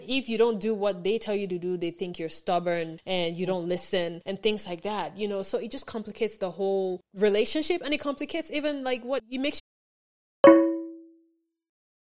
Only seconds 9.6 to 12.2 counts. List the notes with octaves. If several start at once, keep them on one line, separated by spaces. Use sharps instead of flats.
E4 C#5